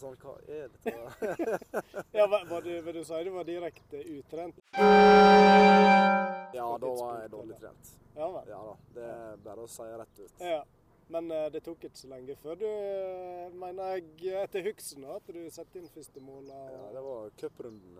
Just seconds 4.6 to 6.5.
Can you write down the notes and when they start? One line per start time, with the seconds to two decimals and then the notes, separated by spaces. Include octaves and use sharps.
4.78 F#3 G3 G#4 G5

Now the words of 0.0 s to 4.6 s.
sånn Hva er dette? Ja, var, du, vil du si du var direkte utrent?